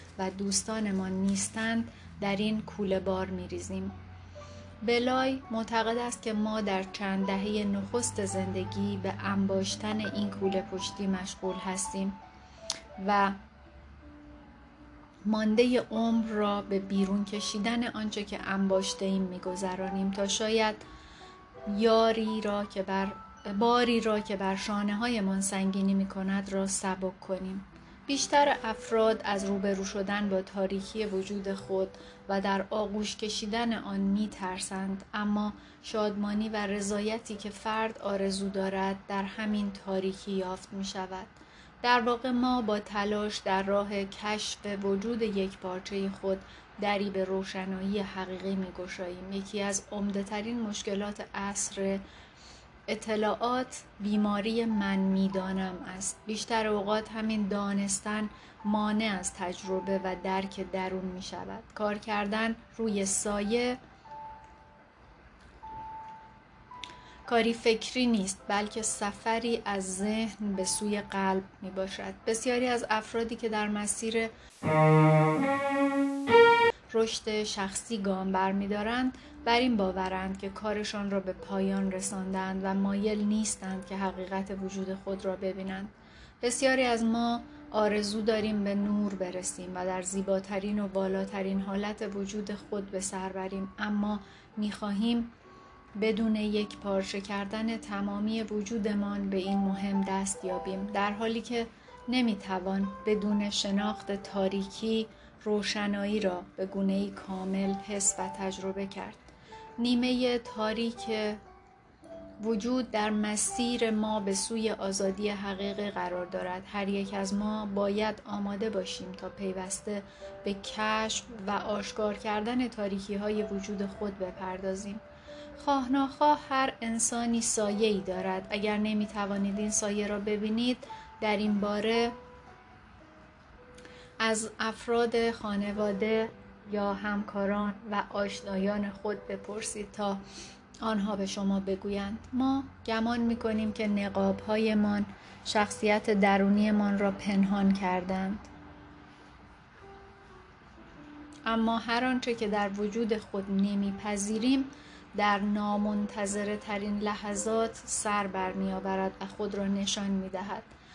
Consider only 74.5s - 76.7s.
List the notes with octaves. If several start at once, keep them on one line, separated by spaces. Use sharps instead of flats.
D#3
C#4
A#4